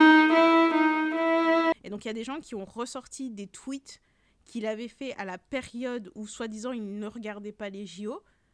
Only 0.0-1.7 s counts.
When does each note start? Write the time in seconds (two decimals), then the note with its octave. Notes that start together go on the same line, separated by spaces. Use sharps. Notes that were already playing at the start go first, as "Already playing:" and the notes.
Already playing: D#4
0.33 E4
0.75 D#4
1.16 E4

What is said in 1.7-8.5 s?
Et donc, il y a des gens qui ont ressorti des tweets qu'il avait fait à la période où, soi-disant, il ne regardait pas les JO.